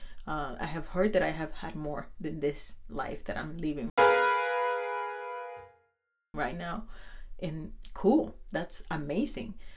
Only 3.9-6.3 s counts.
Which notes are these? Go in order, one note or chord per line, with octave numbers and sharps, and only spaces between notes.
G#4 A#4 B4 F5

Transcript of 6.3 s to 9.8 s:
right now. And cool, that's amazing.